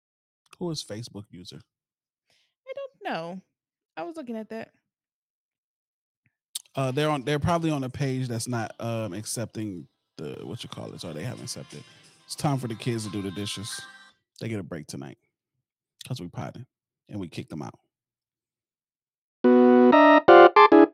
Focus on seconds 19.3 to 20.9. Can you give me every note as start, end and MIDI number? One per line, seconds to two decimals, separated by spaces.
19.44 19.91 59
19.44 19.91 66
19.92 20.18 62
19.92 20.18 75
19.92 20.18 76
19.92 20.18 82
20.28 20.47 65
20.28 20.47 67
20.28 20.47 72
20.28 20.47 74
20.28 20.47 77
20.28 20.47 78
20.56 20.66 68
20.56 20.66 81
20.56 20.66 84
20.56 20.66 86
20.72 20.84 62
20.72 20.84 64
20.72 20.84 68